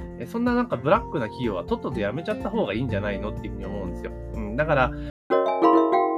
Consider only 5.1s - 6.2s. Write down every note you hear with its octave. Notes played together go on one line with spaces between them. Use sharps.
C#4 F#4 A#4 C#5 D#5
E5 G#5
E4 G#4 A#4 F5 B5 C6
E4 A#4 E5
F#4 F5 G5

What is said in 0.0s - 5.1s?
そんななんかブラックな企業はとっとと辞めちゃった方がいいんじゃないのっていうふうに思うんですよ。うん、だから、